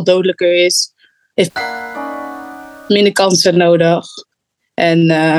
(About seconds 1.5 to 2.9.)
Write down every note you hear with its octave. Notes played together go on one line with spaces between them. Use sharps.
A#3 D4 E4 F#5 F#6 B6 C7
C#4 D#4 D5